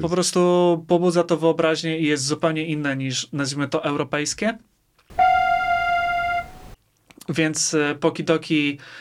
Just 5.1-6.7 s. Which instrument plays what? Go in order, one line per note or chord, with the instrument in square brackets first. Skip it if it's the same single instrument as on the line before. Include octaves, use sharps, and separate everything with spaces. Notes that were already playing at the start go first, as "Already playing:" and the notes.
[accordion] F5 [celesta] F#5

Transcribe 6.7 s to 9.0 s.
Więc e, Pokidoki